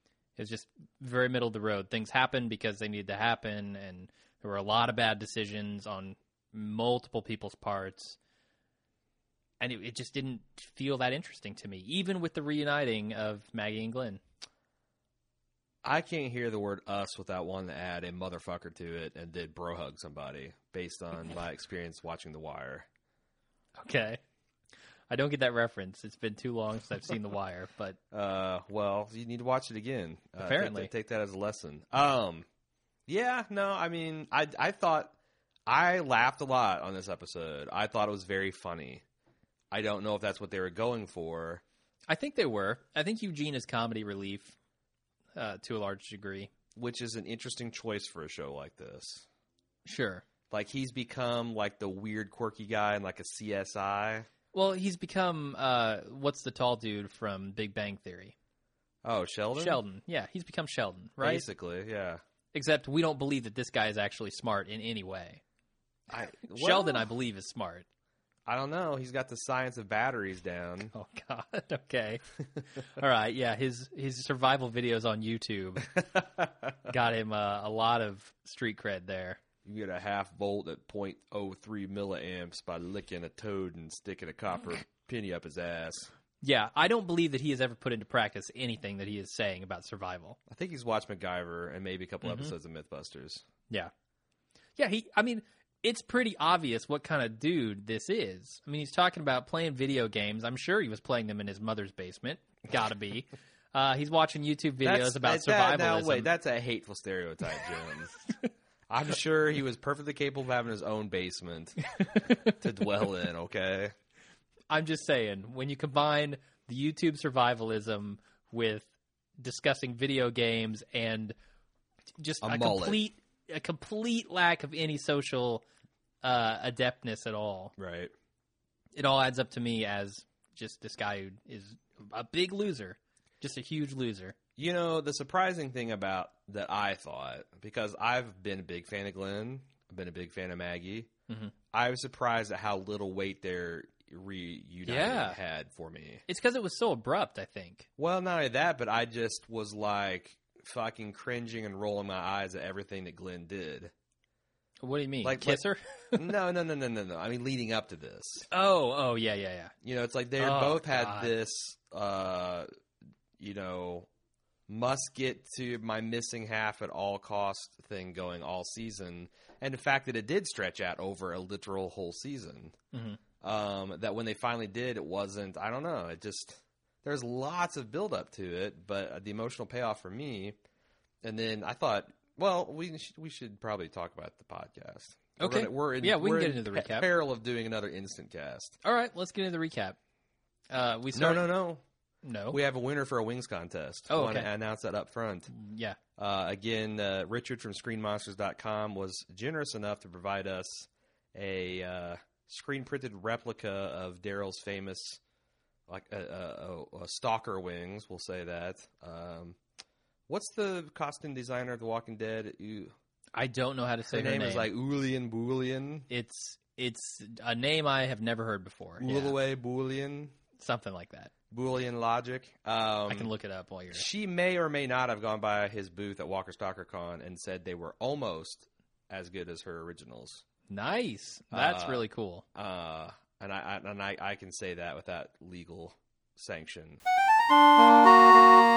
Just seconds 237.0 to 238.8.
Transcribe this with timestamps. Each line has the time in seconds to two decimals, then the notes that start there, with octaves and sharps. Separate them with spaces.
237.06 F#5
237.17 G5
237.28 A5
237.39 A#5
237.50 D4 C6
237.78 A#3
238.05 F#4 A#5
238.34 A#3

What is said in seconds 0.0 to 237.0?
It was just very middle of the road. Things happened because they needed to happen, and there were a lot of bad decisions on multiple people's parts. And it, it just didn't feel that interesting to me, even with the reuniting of Maggie and Glenn. I can't hear the word us without wanting to add a motherfucker to it and did bro hug somebody based on my experience watching The Wire. Okay. I don't get that reference. It's been too long since I've seen The Wire, but Uh, well, you need to watch it again. Uh, take Apparently. that- take, that as a lesson. Um, yeah, no, I mean, I I thought I laughed a lot on this episode. I thought it was very funny. I don't know if that's what they were going for. I think they were. I think Eugene is comedy relief uh, to a large degree. which is an interesting choice for a show like this. Sure. Like he's become like the weird, quirky guy in like a CSI. Well, he's become uh, what's the tall dude from Big Bang Theory? Oh, Sheldon. Sheldon. Yeah, he's become Sheldon, right? Basically, yeah. Except we don't believe that this guy is actually smart in any way. I, Sheldon, I believe, is smart. I don't know. He's got the science of batteries down. Oh God. Okay. All right. Yeah. His his survival videos on YouTube got him uh, a lot of street cred there. You get a half volt at 0.03 milliamps by licking a toad and sticking a copper penny up his ass. Yeah, I don't believe that he has ever put into practice anything that he is saying about survival. I think he's watched MacGyver and maybe a couple episodes of MythBusters. Yeah. Yeah, he I mean, it's pretty obvious what kind of dude this is. I mean, he's talking about playing video games. I'm sure he was playing them in his mother's basement. Gotta be. uh, he's watching YouTube videos about that- survivalism. Wait, that's a hateful stereotype, Jim. I'm sure he was perfectly capable of having his own basement to dwell in. Okay. I'm just saying, when you combine the YouTube survivalism with discussing video games and just A a, complete a complete lack of any social uh, adeptness at all, Right. it all adds up to me as just this guy who is a big loser, just a huge loser. You know, the surprising thing about that I thought, because I've been a big fan of Glenn, I've been a big fan of Maggie, Mm-hmm. I was surprised at how little weight their reuniting Yeah. had for me. It's because it was so abrupt. I think. Well, not only that, but I just was like fucking cringing and rolling my eyes at everything that Glenn did. What do you mean? Like- kiss her? no, no, no, no, no, no. I mean, leading up to this. oh, oh, yeah, yeah, yeah. You know, it's like they Oh, both had God. this, uh, you know, must get to my missing half at all cost thing going all season, and the fact that it did stretch out over a literal whole season. Mm-hmm. Um, that when they finally did, it wasn't. I don't know. It just there's lots of build up to it, but the emotional payoff for me, and then I thought, well, we should, we should probably talk about the podcast. We're Okay. gonna- we're in, Yeah, we can we're get in into the recap. Peril of doing another instant cast. All right, let's get into the recap. Uh, we No, start. no, no. no. We have a winner for a wings contest. Oh, I want to announce that up front. yeah. Uh, again, uh, Richard from ScreenMonsters.com was generous enough to provide us a uh, screen printed replica of Daryl's famous, like a, a, a, stalker wings. We'll say that. Um, what's the costume designer of The Walking Dead? You, I don't know how to say her her name, is like Ulian Boolean. it's it's a name I have never heard before. Yeah, Ulaway Boolean. something like that. Boolean logic. Um, I can look it up while you're. She may or may not have gone by his booth at Walker Stalker Con and said they were almost as good as her originals. Nice. That's Uh, really cool. Uh, and I, I and I, I can say that without legal sanction.